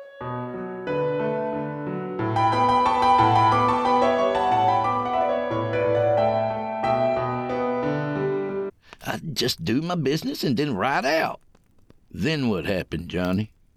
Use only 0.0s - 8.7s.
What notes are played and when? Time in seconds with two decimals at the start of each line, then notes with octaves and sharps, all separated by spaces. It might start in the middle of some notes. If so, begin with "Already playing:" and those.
Already playing: C#5
0.21 B2
0.54 F#3
0.87 D3 B4
1.19 A3
1.53 D3
1.86 F#3
2.19 A2
2.36 G5 B5
2.52 B3 G5 B5
2.69 G5 B5
2.85 B3 A5 C#6
3.02 G5 B5
3.18 A2 F#5 A5
3.35 G5 B5
3.51 B3 B5 D6
3.68 A5 C#6
3.85 B3 G5 B5
4.02 C#5 E5
4.18 G3 C#5
4.35 F#5 A5
4.51 A2 F#5 A5
4.68 G5 B5
4.84 B3 B5 D6
5.05 F#5
5.13 E5
5.18 B3 D5
5.29 C#5
5.50 A2 C#5
5.73 B4 D5
5.84 A2
5.95 D5 F#5
6.17 A3 E5 G5
6.50 A3
6.83 B2 E5 G5
7.16 B2
7.49 B3
7.83 D3
8.15 G3
8.49 G3